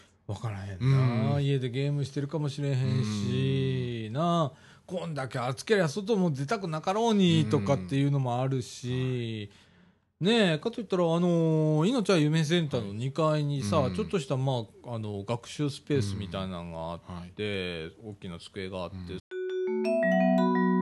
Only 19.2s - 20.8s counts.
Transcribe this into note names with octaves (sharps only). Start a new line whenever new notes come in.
F#4
F#4
A3
B3 E5
F#3
F#5
B3
F#4 B5
F#3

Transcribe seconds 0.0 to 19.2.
わからへんな、うん。家でゲームしてるかもしれへんし、なこんだけ暑けりゃ外も出たくなかろうにとかっていうのもあるし、ねえ、かといったら、あのー、命は夢センターの2階にさ、うん。ちょっとした、まあ、あの、学習スペースみたいなのがあっはい。て、大きな机があって、うん。